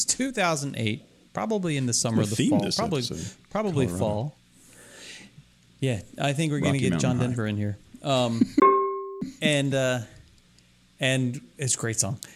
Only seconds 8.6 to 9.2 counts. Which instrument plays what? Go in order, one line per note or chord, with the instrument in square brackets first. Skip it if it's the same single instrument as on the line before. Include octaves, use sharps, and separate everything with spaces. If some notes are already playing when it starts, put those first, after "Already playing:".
[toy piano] G4